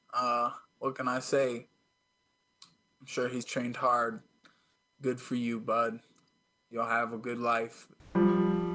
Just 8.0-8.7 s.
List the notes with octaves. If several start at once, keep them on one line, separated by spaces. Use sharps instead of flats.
F3 G3